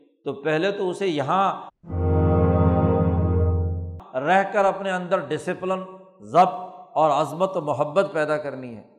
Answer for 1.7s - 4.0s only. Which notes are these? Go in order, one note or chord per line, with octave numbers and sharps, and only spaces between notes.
F2 G#2 D#3